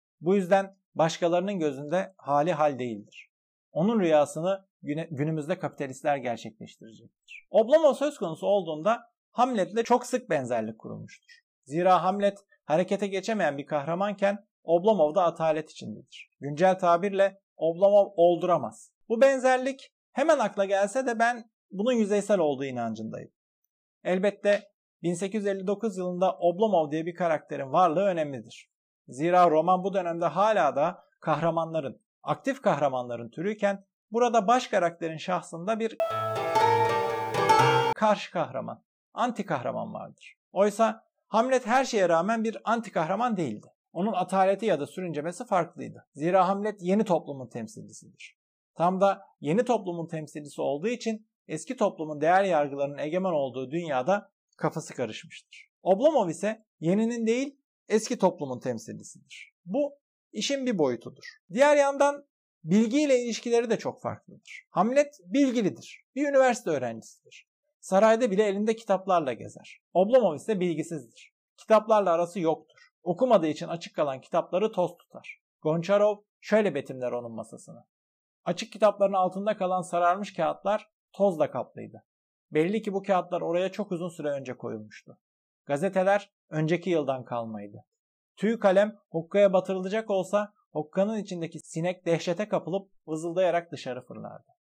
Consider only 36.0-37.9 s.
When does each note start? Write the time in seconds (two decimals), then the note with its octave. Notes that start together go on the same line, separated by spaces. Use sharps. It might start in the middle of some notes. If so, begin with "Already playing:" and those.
Already playing: E5
36.10 A2
36.36 E3 G3
36.55 A4
36.60 A2 A#4
36.85 E3
36.89 G3
37.10 A2
37.34 E3 G3
37.49 A4
37.59 C3 A#4